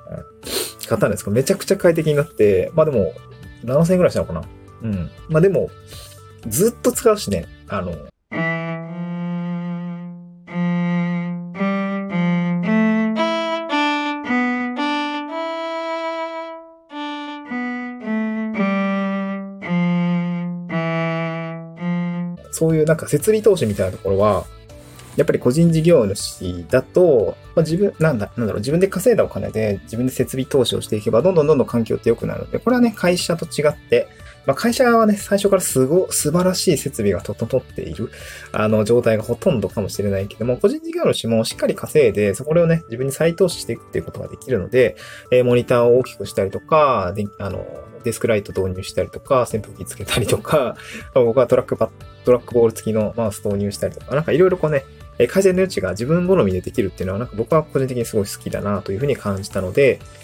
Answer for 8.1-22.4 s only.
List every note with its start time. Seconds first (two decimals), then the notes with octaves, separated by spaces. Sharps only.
8.31 E3
8.85 F3
10.46 F3
11.54 G3
12.08 F3
12.61 A3
13.16 E4
13.69 D4
14.23 B3
14.77 D4
15.30 E4
16.92 D4
17.46 B3
18.00 A3
18.53 G3
19.61 F3
20.69 E3
21.77 F3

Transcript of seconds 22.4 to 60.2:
そういうなんか設備投資みたいなところは、やっぱり個人事業主だと、まあ、自分、なんだ、なんだろう、自分で稼いだお金で自分で設備投資をしていけば、どんどんどんどん環境って良くなるので、これはね、会社と違って、まあ、会社はね、最初からすご、素晴らしい設備が整っている、あの、状態がほとんどかもしれないけども、個人事業主もしっかり稼いで、そこをね、自分に再投資していくっていうことができるので、えー、モニターを大きくしたりとか、であの、デスクライト導入したりとか、扇風機つけたりとか、僕はトラックパ、トラックボール付きのマウス導入したりとか、なんかいろいろこうね、改善の余地が自分好みでできるっていうのは、なんか僕は個人的にすごい好きだなというふうに感じたので、